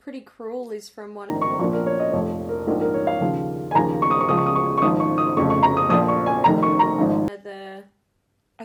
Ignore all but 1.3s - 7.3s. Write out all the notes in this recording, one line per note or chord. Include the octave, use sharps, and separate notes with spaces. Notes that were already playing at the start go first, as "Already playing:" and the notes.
Already playing: A#1 G#2 D#3 A#5
C#6
A#1 A#2 F3 C#6
A#4
C#5
D#5
F1 F2 F3 C#5
A#4
A#1 G#2 F3 A#4
A#4
C#5
F5
D#2 C#3 F3
G#5
D#2 C#3 F3 A#5
C#6
D#6
C#6
C#2 C#3 F3 D#6
C#6
D#6
C#6
C#6
G#1 G#2 F3 D#6
C#6
D#6
F1 F2 C#3 F3 C#6
C#6
A#5
D#6
A#1 A#2 F3 D#6
C#6
G#5
F1 F2 D#3 A#5
C#6
A#5
G#1 G#2 F3